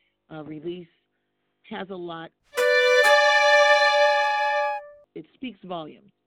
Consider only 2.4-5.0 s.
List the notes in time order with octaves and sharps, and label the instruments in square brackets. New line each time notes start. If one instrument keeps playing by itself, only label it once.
[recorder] B4 [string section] D5
[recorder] G#5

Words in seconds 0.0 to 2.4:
uh, release has a lot.